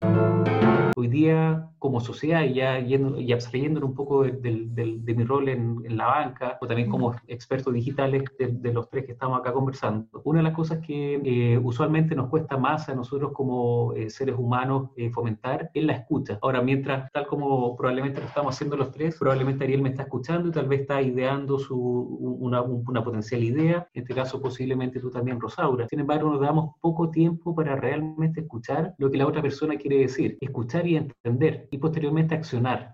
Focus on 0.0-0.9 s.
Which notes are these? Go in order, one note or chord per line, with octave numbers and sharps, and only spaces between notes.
A2 E3 F#3
F4 A4
C4 G#4 F#5 G5
C3 F#3 A3 F4
D#3 F#3 A#3 A#4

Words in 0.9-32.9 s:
Hoy día como sociedad y ya yendo, y abstrayéndonos un poco de, mi rol en, la banca o también como expertos digitales de, los tres que estamos acá conversando. Una de las cosas que eh, usualmente nos cuesta más a nosotros como eh, seres humanos eh, fomentar es la escucha. Ahora, mientras, tal como probablemente lo estamos haciendo los tres, probablemente Ariel me está escuchando y tal vez está ideando su, una, una potencial idea, en este caso posiblemente tú también, Rosaura. Sin embargo, nos damos poco tiempo para realmente escuchar lo que la otra persona quiere decir, escuchar y entender y posteriormente accionar.